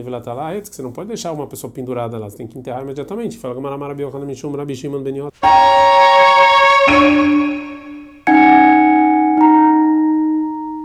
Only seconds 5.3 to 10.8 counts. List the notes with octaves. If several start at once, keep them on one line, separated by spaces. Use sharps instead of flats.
C#5 G5 A#5
D4 D7 D#7
C#4 D#4 F#5 G#5 G#6 C#7
D#4 A#5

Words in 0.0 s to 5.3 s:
Vilatalaetz, que você não pode deixar uma pessoa pendurada lá, você tem que enterrar imediatamente. Fala